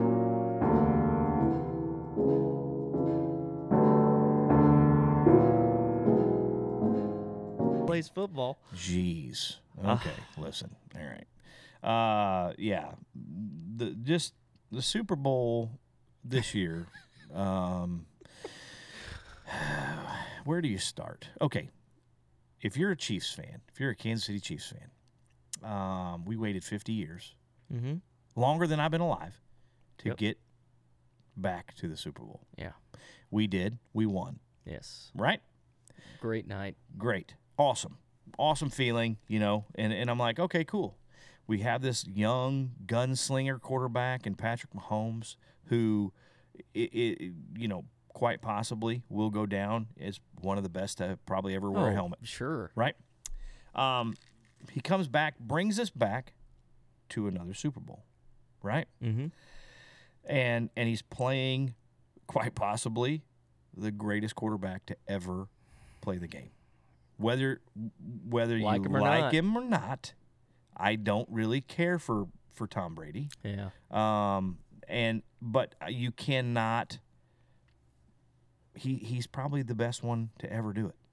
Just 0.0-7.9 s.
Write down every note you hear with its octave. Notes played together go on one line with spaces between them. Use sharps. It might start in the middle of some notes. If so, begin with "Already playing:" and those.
Already playing: A#2 F#3 A#3 C#4
E1 D2 D3 G3 A#3
C2 C3 E3
C#2 C#3 E3 G#3 C4
F2 C#3 E3
G1 G2 D3 F#3 A3
E1 D2 D3
A#2 F#3 B3 E4
B1 B2 G#3 C4 E4
G#2 E3 G#3 C4
C3 D#3 F#3 A#3 C#4